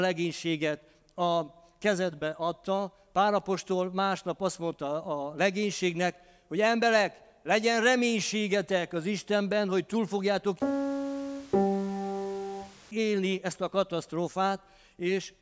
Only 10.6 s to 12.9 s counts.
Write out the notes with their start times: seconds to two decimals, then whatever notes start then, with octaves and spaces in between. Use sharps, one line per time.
10.62 C#4
11.53 G3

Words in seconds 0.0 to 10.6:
legénységet a kezedbe adta. Pálapostól másnap azt mondta a legénységnek, hogy emberek, legyen reménységetek az Istenben, hogy túl fogjátok